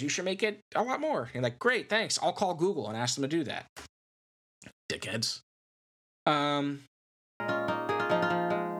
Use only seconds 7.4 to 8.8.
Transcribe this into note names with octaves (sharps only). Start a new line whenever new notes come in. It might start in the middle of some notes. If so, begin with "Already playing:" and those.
Already playing: A#2 G#3 G#4 A#4 D#5
C#4 F4
A#3 D#4
A#3 G#4
F4
F3 D#4
F4
F3
G#3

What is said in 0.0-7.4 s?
You should make it a lot more. You're like, great, thanks. I'll call Google and ask them to do that. Dickheads. Um,